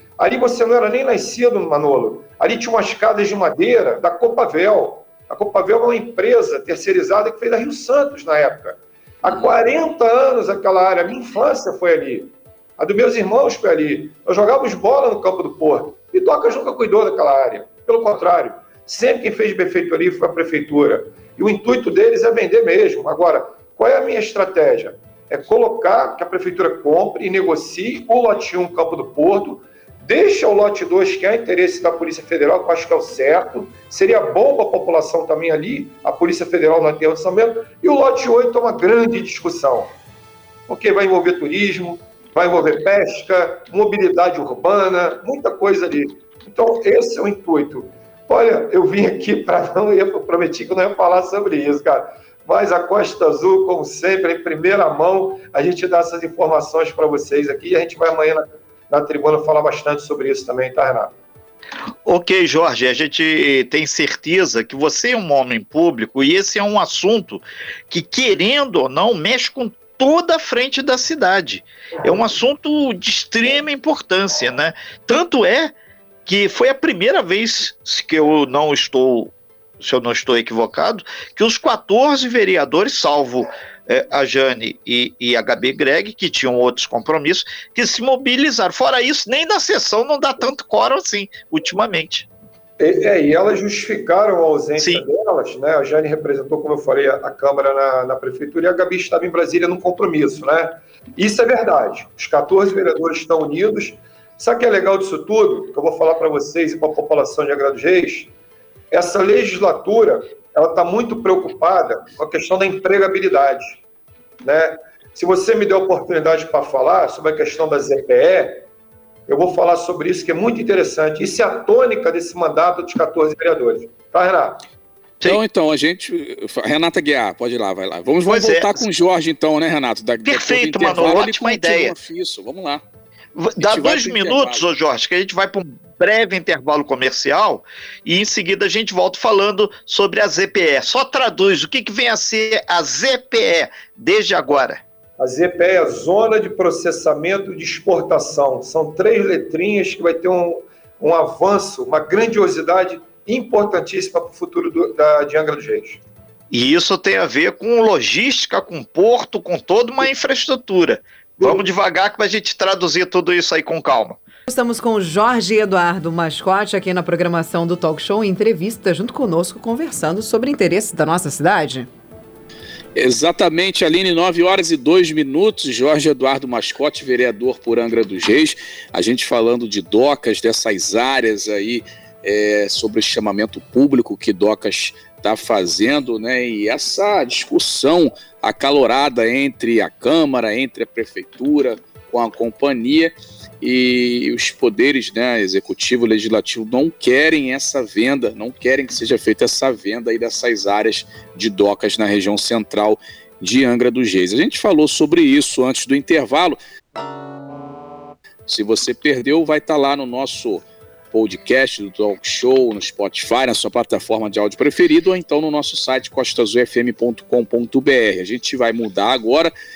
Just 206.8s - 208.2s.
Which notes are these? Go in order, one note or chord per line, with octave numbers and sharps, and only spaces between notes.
C#3 D4 F#4 A#4 E5
E2 D3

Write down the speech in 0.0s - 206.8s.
Ali você não era nem nascido, Manolo. Ali tinha umas casas de madeira da Copavel. A Copavel é uma empresa terceirizada que fez a Rio Santos na época. Há 40 anos aquela área, minha infância foi ali. A dos meus irmãos foi ali. Nós jogávamos bola no campo do Porto. E Docas nunca cuidou daquela área. Pelo contrário, sempre quem fez defeito ali foi a prefeitura. E o intuito deles é vender mesmo. Agora, qual é a minha estratégia? É colocar que a prefeitura compre e negocie o lote 1 Campo do Porto, deixa o lote 2, que é interesse da Polícia Federal, que eu acho que é o certo, seria bom para a população também ali, a Polícia Federal no Bento, e o lote 8 é uma grande discussão, porque vai envolver turismo, vai envolver pesca, mobilidade urbana, muita coisa ali. Então, esse é o intuito. Olha, eu vim aqui para não, eu prometi que não ia falar sobre isso, cara mas a Costa Azul, como sempre, em primeira mão, a gente dá essas informações para vocês aqui e a gente vai amanhã na, na tribuna falar bastante sobre isso também, tá, Renato? Ok, Jorge, a gente tem certeza que você é um homem público e esse é um assunto que, querendo ou não, mexe com toda a frente da cidade. É um assunto de extrema importância, né? Tanto é que foi a primeira vez que eu não estou se eu não estou equivocado, que os 14 vereadores, salvo é, a Jane e, e a Gabi Greg, que tinham outros compromissos, que se mobilizaram. Fora isso, nem na sessão não dá tanto coro assim, ultimamente. É, e elas justificaram a ausência Sim. delas, né? A Jane representou, como eu falei, a, a Câmara na, na, Prefeitura e a Gabi estava em Brasília num compromisso, né? Isso é verdade. Os 14 vereadores estão unidos. Sabe o que é legal disso tudo? Que eu vou falar para vocês e para a população de Agrado Reis? Essa legislatura ela está muito preocupada com a questão da empregabilidade. Né? Se você me der a oportunidade para falar sobre a questão da ZPE, eu vou falar sobre isso, que é muito interessante. Isso é a tônica desse mandato dos 14 vereadores. Tá, Renato? Então, então, a gente. Renata Guiar, pode ir lá, vai lá. Vamos, vamos voltar é. com o Jorge, então, né, Renato? Da, Perfeito, mano. Ótima ideia. Vamos lá. Dá dois minutos, ô Jorge, que a gente vai para um breve intervalo comercial e em seguida a gente volta falando sobre a ZPE. Só traduz o que, que vem a ser a ZPE desde agora. A ZPE é a Zona de Processamento de Exportação. São três letrinhas que vai ter um, um avanço, uma grandiosidade importantíssima para o futuro do, da, de Angra dos Reis. E isso tem a ver com logística, com porto, com toda uma infraestrutura. Vamos devagar que a gente traduzir tudo isso aí com calma. Estamos com o Jorge Eduardo Mascote aqui na programação do Talk Show entrevista junto conosco conversando sobre interesses da nossa cidade. Exatamente, Aline, 9 horas e 2 minutos. Jorge Eduardo Mascote, vereador por Angra dos Reis. A gente falando de docas, dessas áreas aí, é, sobre o chamamento público que docas está fazendo, né? E essa discussão acalorada entre a Câmara, entre a Prefeitura, com a companhia e os poderes, né, executivo, legislativo, não querem essa venda, não querem que seja feita essa venda aí dessas áreas de docas na região central de Angra dos Reis. A gente falou sobre isso antes do intervalo.